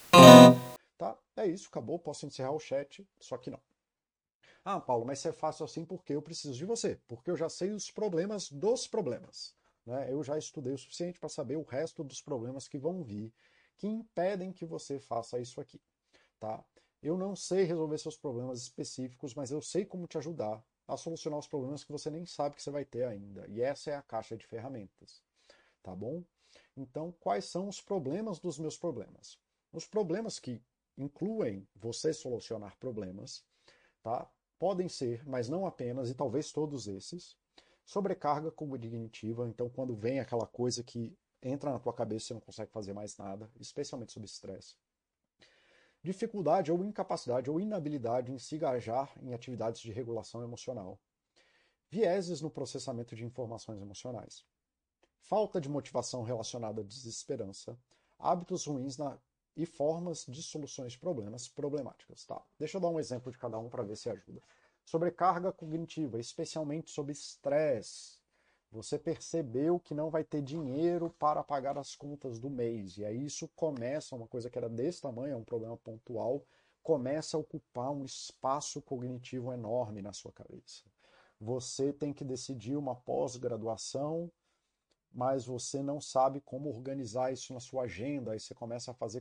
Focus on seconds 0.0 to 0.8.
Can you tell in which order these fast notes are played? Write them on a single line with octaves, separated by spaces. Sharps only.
F3 C3 D#4 B3